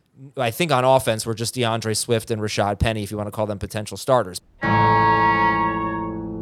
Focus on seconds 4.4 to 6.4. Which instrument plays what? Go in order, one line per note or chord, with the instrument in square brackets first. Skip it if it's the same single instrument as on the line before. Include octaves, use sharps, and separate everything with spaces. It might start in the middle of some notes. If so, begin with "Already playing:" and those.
[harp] A1 F2 G#3 [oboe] C#4 [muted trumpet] C#5 [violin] A#5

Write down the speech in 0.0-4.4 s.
I think, on offense were just D'Andre Swift and Rashad Penny, if you want to call them potential starters.